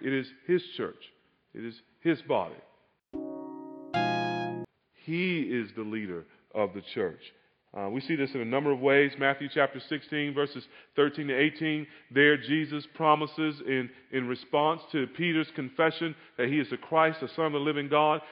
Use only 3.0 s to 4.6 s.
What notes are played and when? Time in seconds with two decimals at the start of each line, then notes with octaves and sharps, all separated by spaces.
3.13 C#4 D#4 F#4
3.94 B2 F3 G#3 D#4 F5 G#5